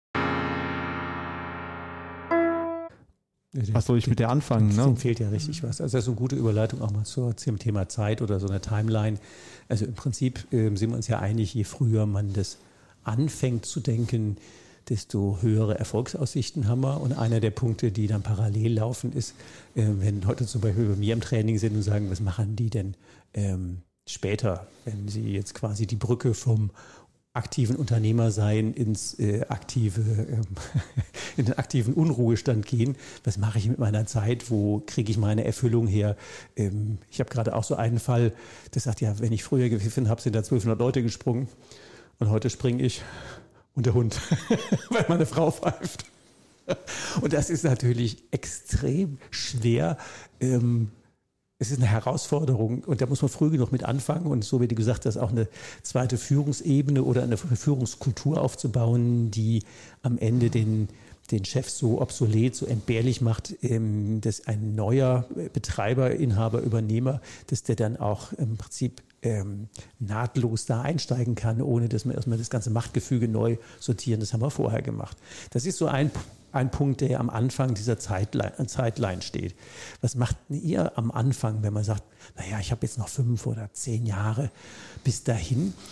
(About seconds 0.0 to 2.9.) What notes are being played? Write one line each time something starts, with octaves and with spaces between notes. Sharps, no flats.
F2 A#2 C#3
E4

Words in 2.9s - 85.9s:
was soll ich mit der anfangen? Ne? Dem fehlt ja richtig was. Also das ist eine gute Überleitung auch mal zum Thema Zeit oder so eine Timeline. Also im Prinzip äh, sind wir uns ja einig, je früher man das anfängt zu denken, desto höhere Erfolgsaussichten haben wir. Und einer der Punkte, die dann parallel laufen, ist, äh, wenn Leute zum Beispiel bei mir im Training sind und sagen, was machen die denn ähm, später, wenn sie jetzt quasi die Brücke vom aktiven Unternehmer sein ins äh, aktive, ähm, in den aktiven Unruhestand gehen. Was mache ich mit meiner Zeit? Wo kriege ich meine Erfüllung her? Ähm, ich habe gerade auch so einen Fall, der sagt, ja, wenn ich früher gepfiffen habe, sind da 1200 Leute gesprungen und heute springe ich und der Hund, weil meine Frau pfeift. Und das ist natürlich extrem schwer, ähm, es ist eine Herausforderung und da muss man früh genug mit anfangen und so wie du gesagt hast, auch eine zweite Führungsebene oder eine Führungskultur aufzubauen, die am Ende den, den Chef so obsolet, so entbehrlich macht, ähm, dass ein neuer Betreiber, Inhaber, Übernehmer, dass der dann auch im Prinzip ähm, nahtlos da einsteigen kann, ohne dass man erstmal das ganze Machtgefüge neu sortieren. Das haben wir vorher gemacht. Das ist so ein ein Punkt, der am Anfang dieser Zeitline, Zeitline steht. Was macht ihr am Anfang, wenn man sagt, naja, ich habe jetzt noch fünf oder zehn Jahre bis dahin?